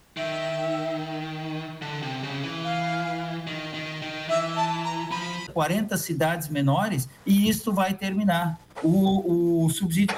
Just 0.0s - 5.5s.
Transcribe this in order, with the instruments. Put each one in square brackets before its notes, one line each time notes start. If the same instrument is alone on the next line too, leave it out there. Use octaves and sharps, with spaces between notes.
[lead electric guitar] D#3 [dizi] E5
[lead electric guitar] D3
C3
C#3
E3
[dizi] F5
[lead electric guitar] D#3
D#3
D#3
[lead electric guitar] E3 [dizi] E5
[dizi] A5
A#5
[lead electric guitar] F3 [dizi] B5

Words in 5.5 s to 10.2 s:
40 cidades menores, e isso vai terminar. O, o subsídio